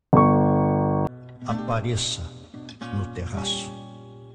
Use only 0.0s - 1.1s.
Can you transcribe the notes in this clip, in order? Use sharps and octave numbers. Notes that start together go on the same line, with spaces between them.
G1 C#6